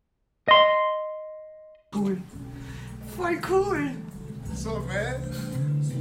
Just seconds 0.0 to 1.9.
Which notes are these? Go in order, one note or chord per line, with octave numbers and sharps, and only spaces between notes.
D#5 C6